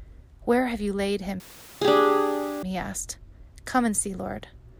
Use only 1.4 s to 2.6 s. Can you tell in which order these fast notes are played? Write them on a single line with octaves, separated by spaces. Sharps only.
G#4 G4 D4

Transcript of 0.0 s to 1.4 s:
Where have you laid him?